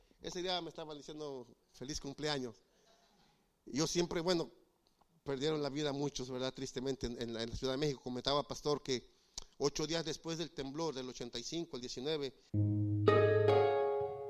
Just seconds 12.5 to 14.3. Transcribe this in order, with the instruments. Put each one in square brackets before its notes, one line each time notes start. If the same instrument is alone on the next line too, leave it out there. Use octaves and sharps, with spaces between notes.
[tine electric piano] G#2
[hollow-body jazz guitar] G#4 A4 D#5
[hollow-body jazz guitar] G#4 C#5 [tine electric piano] F5 F#5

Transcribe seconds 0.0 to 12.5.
ese día me estaban diciendo feliz cumpleaños. Yo siempre, bueno, perdieron la vida muchos, ¿verdad? Tristemente en, la, Ciudad de México. Comentaba Pastor que ocho días después del temblor del 85, el 19,